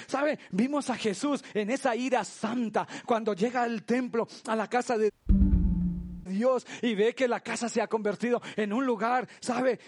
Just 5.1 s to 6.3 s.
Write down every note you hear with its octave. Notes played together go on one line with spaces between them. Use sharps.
G3
D4
F3